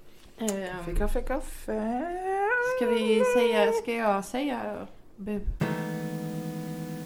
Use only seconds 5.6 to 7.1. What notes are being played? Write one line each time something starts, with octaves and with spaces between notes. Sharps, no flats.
D#3 E3 G#3 A3 B3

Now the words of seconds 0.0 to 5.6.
Eh, Kaffe, kaffe, kaffe. Ska vi säga, ska jag säga bu?